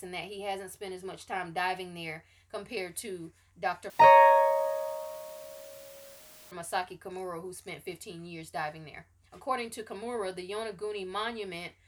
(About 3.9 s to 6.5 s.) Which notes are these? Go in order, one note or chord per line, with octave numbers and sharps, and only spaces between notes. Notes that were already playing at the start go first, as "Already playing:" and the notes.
C#5 D#5 A#5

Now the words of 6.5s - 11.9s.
Masaki Kimura, who spent 15 years diving there. According to Kimura, the Yonaguni monument